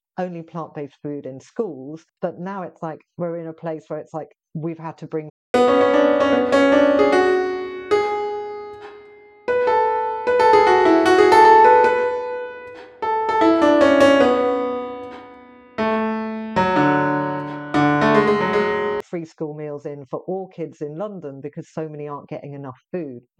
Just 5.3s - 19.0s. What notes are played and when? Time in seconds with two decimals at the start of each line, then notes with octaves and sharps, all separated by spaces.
5.54 B3
5.68 C#4
5.81 C#4
5.93 D4
6.20 C#4
6.32 B3
6.52 C#4
6.72 D4
6.99 G#4
7.12 F#4
7.91 G#4
9.48 B4
9.67 A4
10.27 B4
10.40 A4
10.53 G#4
10.67 F#4
10.85 E4
11.06 F#4
11.18 G#4
11.32 A4
11.45 A4
11.64 B4
11.84 B4
13.02 A4
13.29 A4
13.41 E4
13.62 D4
13.81 C#4
14.00 C#4
14.20 B3
15.78 A3
16.56 F#3
16.76 D3
17.74 D3
18.01 A3
18.14 G#3
18.27 G#3
18.40 F#3
18.53 G#3